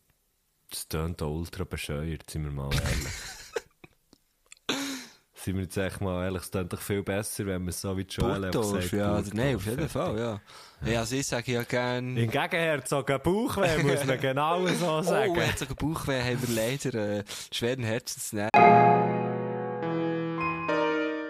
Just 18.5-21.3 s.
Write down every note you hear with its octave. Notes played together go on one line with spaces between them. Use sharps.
B2 F3 F#3 G#3 G#4 F5 G#5
E3
C6 D#7
D#4 A#4 D5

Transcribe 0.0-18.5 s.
Das tönt auch ultra bescheuert, sind wir mal ehrlich. sind wir jetzt echt mal ehrlich, es tönt doch viel besser, wenn man es so wie Joel sagt, ja. Burgdorf, Nein, auf jeden. Fall, ja. Ja, also ich sage ja gern... Hingegen, Herzog, ein Bauchweh muss man genau so sagen. Oh, sogar Bauchweh haben wir leider äh, schweren Herzens